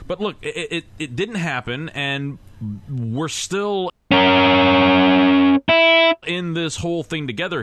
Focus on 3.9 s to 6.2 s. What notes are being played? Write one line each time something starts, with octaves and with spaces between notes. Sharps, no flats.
C#4 A#4
E4